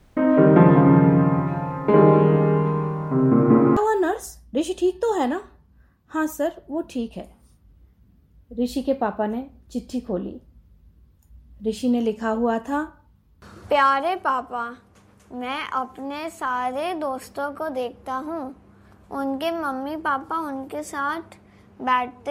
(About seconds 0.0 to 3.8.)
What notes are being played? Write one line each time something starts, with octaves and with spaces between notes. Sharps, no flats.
C4 D#4
D#3 G3
C#3 F3
C#3 F3
G#3
D#3 G3
C3
A#2
A#2 C#3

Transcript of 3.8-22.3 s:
हुआ नर्स? ऋषि ठीक तो है ना? हाँ सर, वो ठीक है। ऋषि के पापा ने चिट्ठी खोली। ऋषि ने लिखा हुआ था, प्यारे पापा, मैं अपने सारे दोस्तों को देखता हूँ। उनके मम्मी पापा उनके साथ बैठते